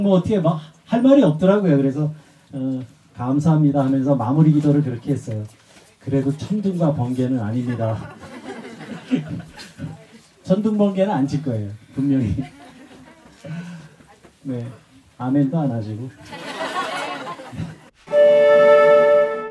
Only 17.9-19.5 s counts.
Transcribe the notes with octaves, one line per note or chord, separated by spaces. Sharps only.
A4 D5